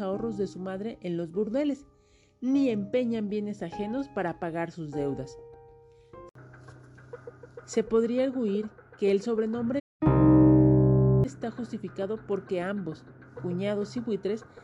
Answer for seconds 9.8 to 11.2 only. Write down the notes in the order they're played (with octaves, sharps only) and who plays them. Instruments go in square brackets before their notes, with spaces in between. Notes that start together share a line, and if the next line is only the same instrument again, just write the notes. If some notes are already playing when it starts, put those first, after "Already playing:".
[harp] C2 D#4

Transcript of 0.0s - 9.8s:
ahorros de su madre en los burdeles, ni empeñan bienes ajenos para pagar sus deudas. Se podría arguir que el sobrenombre